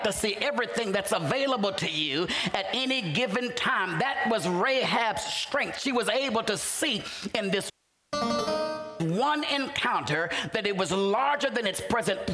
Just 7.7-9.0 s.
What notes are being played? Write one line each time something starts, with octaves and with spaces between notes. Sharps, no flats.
D4
A#3
D4
A4
D#4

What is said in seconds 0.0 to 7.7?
to see everything that's available to you at any given time. That was Rahab's strength. She was able to see in this